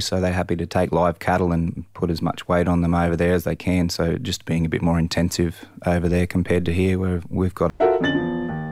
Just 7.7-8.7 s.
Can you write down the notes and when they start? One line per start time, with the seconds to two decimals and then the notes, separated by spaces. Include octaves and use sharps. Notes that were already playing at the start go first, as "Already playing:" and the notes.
7.80 F4 F#4 A4 A#4 E5 F#5
8.00 F2 D3 C#4 A6 F#7
8.15 E2 F3
8.49 D#2